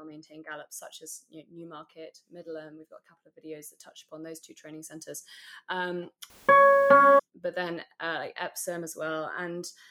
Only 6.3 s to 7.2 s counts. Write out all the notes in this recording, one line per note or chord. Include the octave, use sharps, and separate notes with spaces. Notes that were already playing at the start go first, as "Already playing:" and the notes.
C#5
C#4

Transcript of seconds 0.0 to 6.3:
maintained gallops, such as you know, Newmarket, Middleham. We've got a couple of videos that touch upon those two training centres, um,